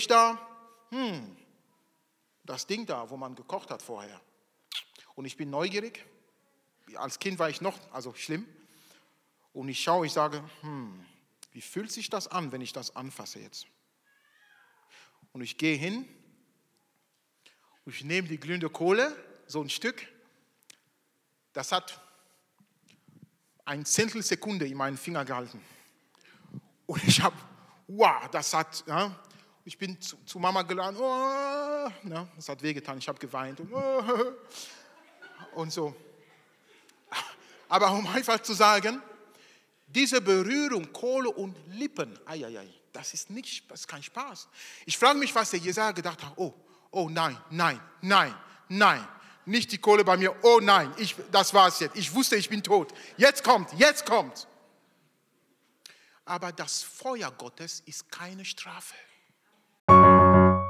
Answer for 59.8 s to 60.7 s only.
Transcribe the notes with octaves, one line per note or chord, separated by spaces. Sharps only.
F#2 C#6
F#2
F#2
F#2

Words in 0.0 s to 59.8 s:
ich da, hm, das Ding da, wo man gekocht hat vorher. Und ich bin neugierig. Als Kind war ich noch, also schlimm. Und ich schaue, ich sage, hm, wie fühlt sich das an, wenn ich das anfasse jetzt? Und ich gehe hin und ich nehme die glühende Kohle, so ein Stück. Das hat ein Zehntel Sekunde in meinen Finger gehalten. Und ich habe, wow, das hat, ja, ich bin zu, zu Mama geladen, oh, ja, das hat wehgetan, ich habe geweint und, oh, und so. Aber um einfach zu sagen, diese Berührung, Kohle und Lippen, ai, ai, ai, das ist nicht, das ist kein Spaß. Ich frage mich, was der Jesaja gedacht hat. Oh, oh nein, nein, nein, nein. Nicht die Kohle bei mir. Oh nein, ich, das war's jetzt. Ich wusste, ich bin tot. Jetzt kommt, jetzt kommt. Aber das Feuer Gottes ist keine Strafe.